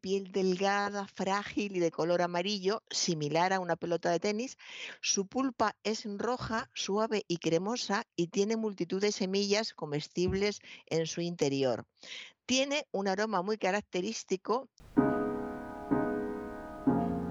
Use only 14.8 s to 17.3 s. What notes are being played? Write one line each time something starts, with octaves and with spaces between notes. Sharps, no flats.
C#3 G#3 B3 D#4
C#3 G#3 B3 D#4
F2 C#3 F3 A#3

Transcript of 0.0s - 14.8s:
piel delgada, frágil y de color amarillo, similar a una pelota de tenis. Su pulpa es roja, suave y cremosa y tiene multitud de semillas comestibles en su interior. Tiene un aroma muy característico